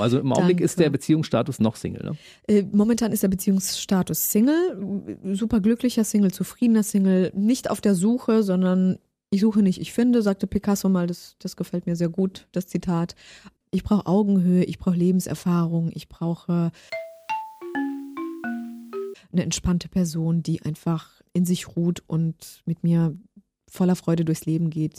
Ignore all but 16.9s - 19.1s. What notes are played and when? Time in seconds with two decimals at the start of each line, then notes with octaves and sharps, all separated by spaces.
16.92 E5
17.29 A5
17.62 F4
17.75 C#4
18.17 E4
18.44 A#3
18.93 G4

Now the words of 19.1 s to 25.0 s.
eine entspannte Person, die einfach in sich ruht und mit mir voller Freude durchs Leben geht.